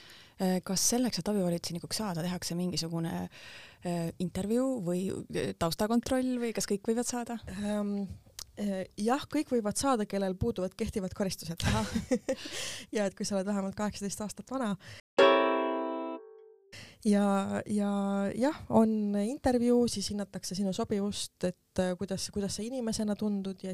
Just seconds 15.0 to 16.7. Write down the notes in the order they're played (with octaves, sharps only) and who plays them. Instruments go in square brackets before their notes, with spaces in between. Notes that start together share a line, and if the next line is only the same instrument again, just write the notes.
[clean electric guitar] C4 E4 [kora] G4 A4 A#4 [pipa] C#5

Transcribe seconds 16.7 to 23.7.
ja, ja jah, on intervjuu, siis hinnatakse sinu sobivust, et äh, kuidas, kuidas sa inimesena tundud ja